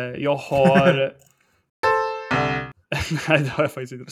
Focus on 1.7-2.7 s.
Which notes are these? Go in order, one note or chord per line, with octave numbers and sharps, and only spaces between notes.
A4 C5
C2 D3